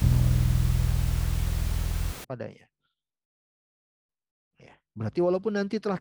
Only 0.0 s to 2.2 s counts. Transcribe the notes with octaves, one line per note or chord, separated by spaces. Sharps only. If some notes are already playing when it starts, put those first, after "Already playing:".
E1 B1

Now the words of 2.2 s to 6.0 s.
padanya. Ya berarti walaupun nanti telah